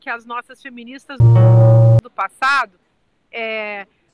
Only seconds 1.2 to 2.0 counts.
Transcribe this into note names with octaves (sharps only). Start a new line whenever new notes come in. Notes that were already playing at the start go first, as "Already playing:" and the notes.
Already playing: A#2
F#3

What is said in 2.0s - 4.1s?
do passado, é,